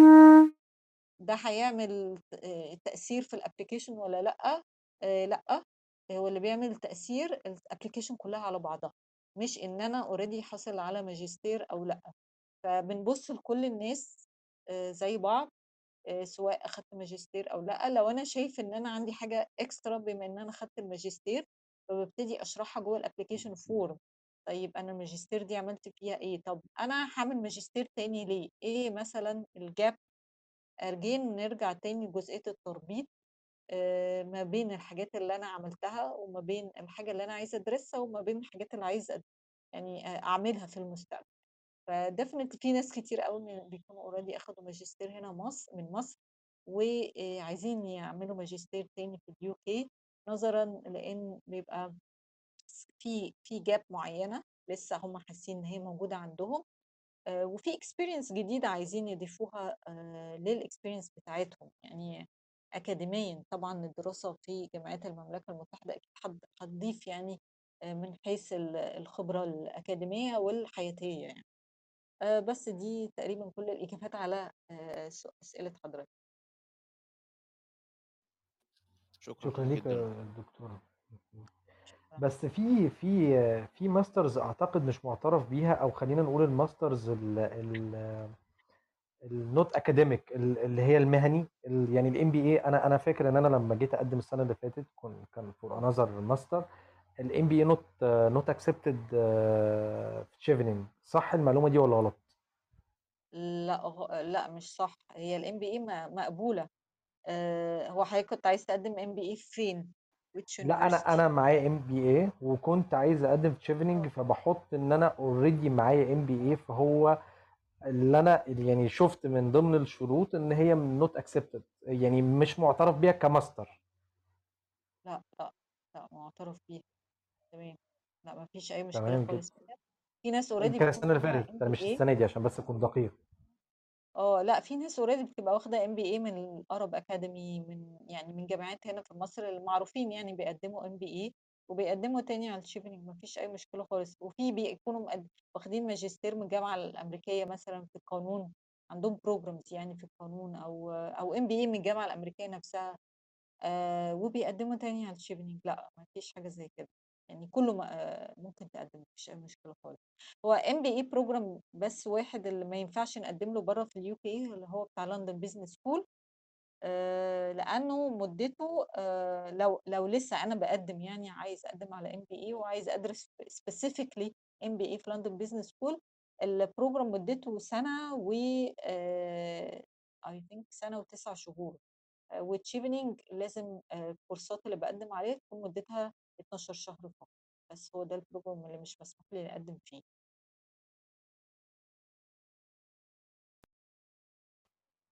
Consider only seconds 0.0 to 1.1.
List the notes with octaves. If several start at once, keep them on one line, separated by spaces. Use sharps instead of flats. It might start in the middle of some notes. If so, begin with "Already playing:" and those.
Already playing: D#4